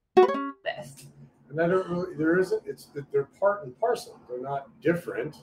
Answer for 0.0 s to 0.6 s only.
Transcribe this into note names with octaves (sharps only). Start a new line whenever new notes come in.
F#4
B4
C#5
C#4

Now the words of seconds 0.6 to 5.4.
this And I don't really, there isn't, it's that they're part and parcel. They're not different,